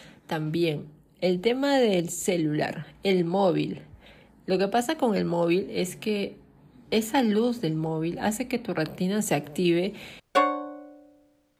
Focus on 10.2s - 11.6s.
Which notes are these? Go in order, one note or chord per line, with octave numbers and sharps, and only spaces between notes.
D4 C5 C#5 F#5